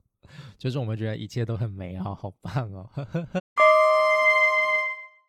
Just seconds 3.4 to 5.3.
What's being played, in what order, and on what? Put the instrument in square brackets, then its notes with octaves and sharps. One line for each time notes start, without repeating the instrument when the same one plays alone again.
[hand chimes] D#5 D6 [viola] C6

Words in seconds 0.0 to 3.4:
就是我们觉得一切都很美好，好棒哦，